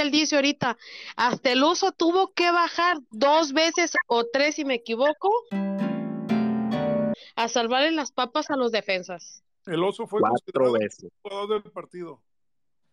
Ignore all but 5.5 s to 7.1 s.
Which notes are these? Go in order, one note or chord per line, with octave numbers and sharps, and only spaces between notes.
G3 E4
E3 A3 C4 C#4 F4
F#2 C3 A3 F5 G5
D2 D#3 B3 D5 F#5 C#6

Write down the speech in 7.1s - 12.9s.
a salvarle las papas a los defensas. El oso fue Cuatro veces. jugador del partido.